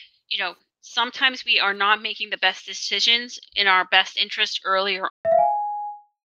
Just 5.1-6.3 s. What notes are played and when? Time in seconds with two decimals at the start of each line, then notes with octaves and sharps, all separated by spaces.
5.25 E5
5.32 F5
5.38 G#5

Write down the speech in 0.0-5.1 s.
you know, sometimes we are not making the best decisions in our best interest earlier